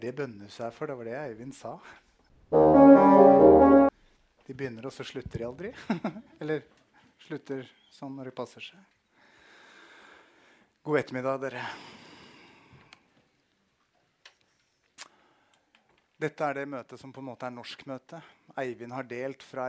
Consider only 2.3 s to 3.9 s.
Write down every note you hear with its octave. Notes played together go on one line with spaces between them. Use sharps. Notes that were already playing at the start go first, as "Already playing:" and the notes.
D#2
C#4
G3
C#3
D#2
C#4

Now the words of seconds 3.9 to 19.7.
De begynner, og så slutter de aldri. Eller slutter sånn når det passer seg. God ettermiddag, dere. Dette er det møtet som på en måte er norskmøte. Eivind har delt fra